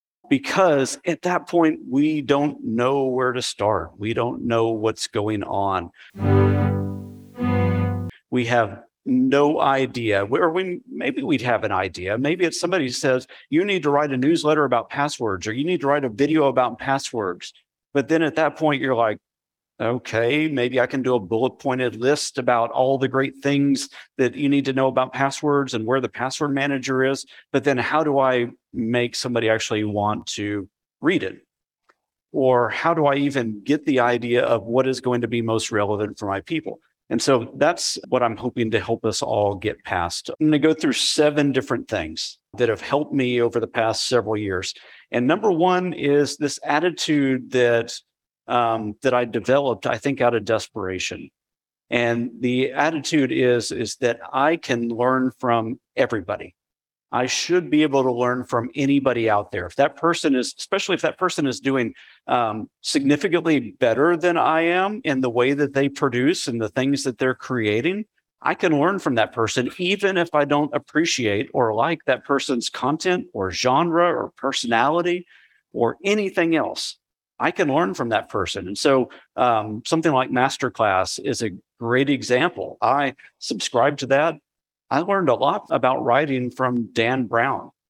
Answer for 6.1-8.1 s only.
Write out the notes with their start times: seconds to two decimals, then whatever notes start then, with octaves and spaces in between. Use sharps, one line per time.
6.20 G2 D3 G3 B3
7.38 G2 F3 B3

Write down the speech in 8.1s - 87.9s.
We have no idea. Or we maybe we'd have an idea. Maybe it's somebody says you need to write a newsletter about passwords or you need to write a video about passwords. But then at that point you're like okay maybe i can do a bullet pointed list about all the great things that you need to know about passwords and where the password manager is. But then how do i make somebody actually want to read it or how do i even get the idea of what is going to be most relevant for my people and so that's what I'm hoping to help us all get past. I'm going to go through seven different things that have helped me over the past several years. And number one is this attitude that um, that I developed, I think, out of desperation. And the attitude is is that I can learn from everybody. I should be able to learn from anybody out there. If that person is, especially if that person is doing um, significantly better than I am in the way that they produce and the things that they're creating, I can learn from that person, even if I don't appreciate or like that person's content or genre or personality or anything else. I can learn from that person. And so um, something like Masterclass is a great example. I subscribe to that. I learned a lot about writing from Dan Brown.